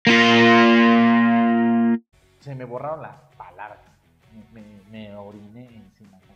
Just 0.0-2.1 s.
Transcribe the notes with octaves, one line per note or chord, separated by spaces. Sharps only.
A#3 F4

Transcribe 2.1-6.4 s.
se me borraron las palabras. Me, me, oriné encima.